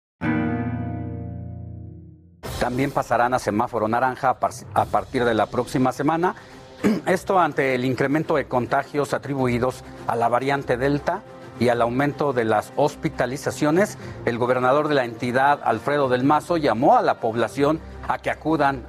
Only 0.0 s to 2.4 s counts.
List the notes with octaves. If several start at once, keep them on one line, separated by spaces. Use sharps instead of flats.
F2 A#2 D#3 B3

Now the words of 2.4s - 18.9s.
también pasarán a semáforo naranja a par- a partir de la próxima semana. Esto ante el incremento de contagios atribuidos a la variante Delta y al aumento de las hospitalizaciones. El gobernador de la entidad, Alfredo del Mazo, llamó a la población a que acudan